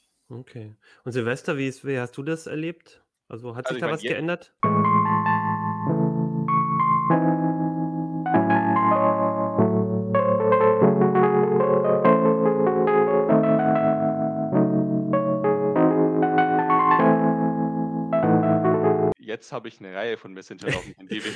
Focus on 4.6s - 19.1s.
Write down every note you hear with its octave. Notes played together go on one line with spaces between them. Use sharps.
A2 E3 G#3 C#6
C6
A5
A5
C#3 E3 A3
C#6
C6
E3 C4 D#4 G#5
F#5
A2 F#3 A3 C#4 E4 G#5
G#5
A5
C6
D#5
C#5
A2 F#3 A3
C#5
C5
A4
C5
A4
C#3 F#3 A3 G#4
F#4
F#4
G#4
A4
C5
C#5
D#5
E3 A3 C#4 C5
A4
G#4
F#4
G#4
C#5
D#3 A3 C4 D#4 E5
E5
F#5
E5
C#3 F#3 A3 D#4
C#5
G#4
E3 C4 D#4 F#4
G#4
F#5
F#5
A5
C#6
C6
A5
E3 A3 C4 E4 G#5
E5
A2 E3 A3 D#4 F#5
E5
F#4
A4
G#4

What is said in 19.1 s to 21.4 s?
Jetzt habe ich eine Reihe von Messengern auf dem Handy.